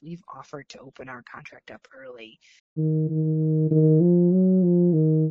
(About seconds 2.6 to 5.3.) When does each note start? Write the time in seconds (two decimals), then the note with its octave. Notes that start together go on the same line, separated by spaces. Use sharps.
2.77 D#3
3.09 D#3
3.71 D#3
4.01 F3
4.32 F#3
4.63 F3
4.93 D#3